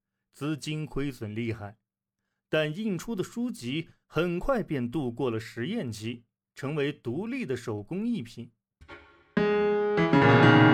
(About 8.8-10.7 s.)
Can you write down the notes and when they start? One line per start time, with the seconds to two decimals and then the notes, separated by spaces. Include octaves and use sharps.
9.37 G#3
9.97 E3
10.13 C#3
10.22 A#2
10.29 B2
10.43 D#3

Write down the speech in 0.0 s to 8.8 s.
资金亏损厉害。但印出的书籍很快便度过了实验期，成为独立的手工艺品。